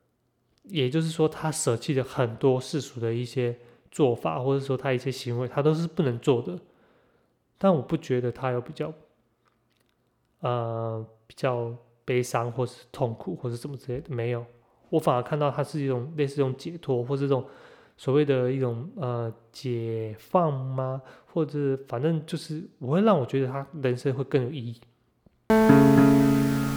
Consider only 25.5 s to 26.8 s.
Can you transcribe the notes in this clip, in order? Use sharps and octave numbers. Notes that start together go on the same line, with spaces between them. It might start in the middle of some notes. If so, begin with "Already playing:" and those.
Already playing: A3
C#3
C#3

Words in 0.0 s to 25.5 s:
也就是说，他舍弃了很多世俗的一些做法，或者说他一些行为，他都是不能做的。但我不觉得他有比较，呃，比较悲伤，或是痛苦，或是什么之类的，没有。我反而看到他是一种类似这种解脱，或是这种所谓的一种呃解放吗？或者反正就是我会让我觉得他人生会更有意义。